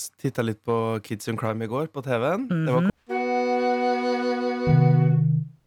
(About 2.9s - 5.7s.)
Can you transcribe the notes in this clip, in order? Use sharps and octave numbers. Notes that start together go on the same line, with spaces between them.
B3 F#4
C3 D#3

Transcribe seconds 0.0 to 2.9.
titta litt på Kids in Crime i går på TV-en. Det var Mhm.